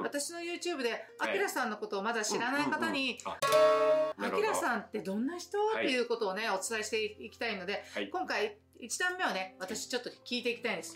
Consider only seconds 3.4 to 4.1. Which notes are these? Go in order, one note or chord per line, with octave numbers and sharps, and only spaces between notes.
C#4 D#4 A4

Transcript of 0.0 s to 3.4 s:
私の YouTube で、あはい。きらさんのことをまだ知らない方にうんうんうん。